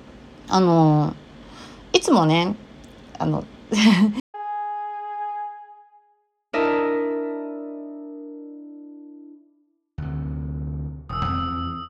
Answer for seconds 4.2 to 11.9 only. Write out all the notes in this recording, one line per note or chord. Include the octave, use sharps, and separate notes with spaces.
G#4
D4 E4 A#4 D#5 E5 A5
D2 C3
E1 D#6 E6
E2 C4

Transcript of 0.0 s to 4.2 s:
あのいつもねあの